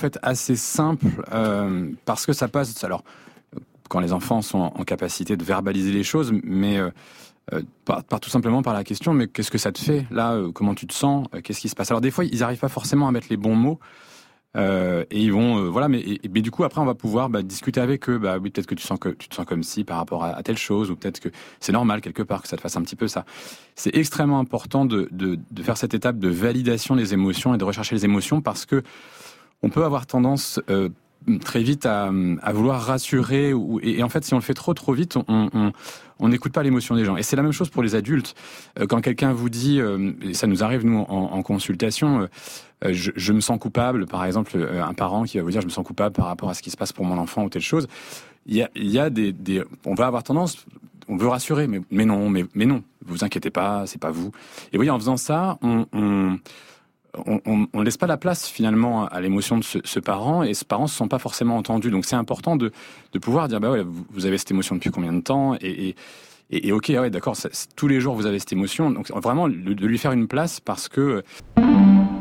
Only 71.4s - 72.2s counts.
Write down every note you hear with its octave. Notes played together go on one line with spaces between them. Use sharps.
A#3
B3
D4
G3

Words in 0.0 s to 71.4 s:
fait assez simple euh, parce que ça passe alors quand les enfants sont en capacité de verbaliser les choses mais euh, euh, par, tout simplement par la question, mais qu'est-ce que ça te fait là Comment tu te sens Qu'est-ce qui se passe? Alors des fois, ils n'arrivent pas forcément à mettre les bons mots. Euh, et ils vont, voilà, mais, du coup après on va pouvoir bah, discuter avec eux. Bah oui, peut-être que tu sens que tu te sens comme si par rapport à, telle chose, ou peut-être que c'est normal quelque part que ça te fasse un petit peu ça. C'est extrêmement important de, de, faire cette étape de validation des émotions et de rechercher les émotions parce que on peut avoir tendance euh, très vite à, à, vouloir rassurer ou, et, en fait si on le fait trop trop vite on on n'écoute pas l'émotion des gens. Et c'est la même chose pour les adultes. Euh, quand quelqu'un vous dit euh, et ça nous arrive nous en, en consultation euh, je, je, me sens coupable par exemple un parent qui va vous dire je me sens coupable par rapport à ce qui se passe pour mon enfant ou telle chose il y a, il y a des, des on va avoir tendance on veut rassurer mais mais non mais mais non vous inquiétez pas c'est pas vous. Et voyez en faisant ça on, on on ne laisse pas la place finalement à l'émotion de ce, ce, parent et ce parent se sent pas forcément entendu. Donc c'est important de, de pouvoir dire bah ouais vous avez cette émotion depuis combien de temps? Et, et et, ok, ouais, d'accord, tous les jours vous avez cette émotion. Donc vraiment de lui faire une place parce que